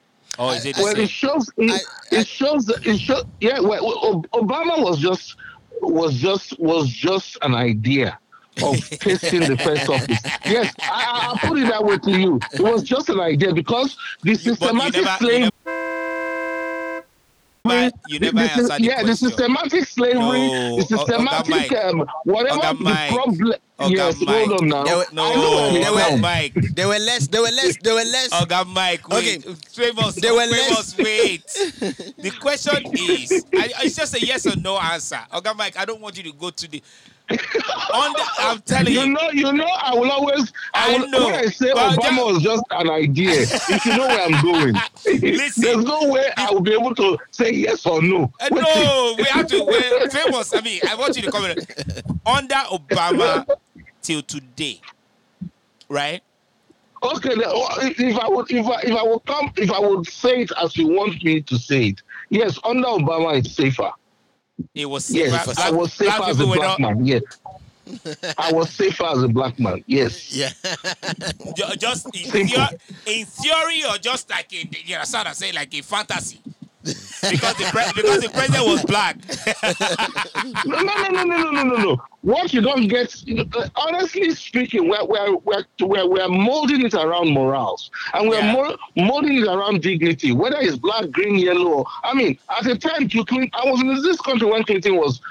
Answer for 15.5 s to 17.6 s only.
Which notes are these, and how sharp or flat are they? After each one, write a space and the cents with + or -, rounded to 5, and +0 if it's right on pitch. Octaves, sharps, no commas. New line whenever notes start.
E4 +0 C5 +0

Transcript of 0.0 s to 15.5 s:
or is it the well, same? it shows. It, I- I- it shows. It shows. Yeah. Well, well, Obama was just was just was just an idea of tasting the first office. Yes, I, I, I'll put it that way to you. It was just an idea because the you systematic never- you slavery.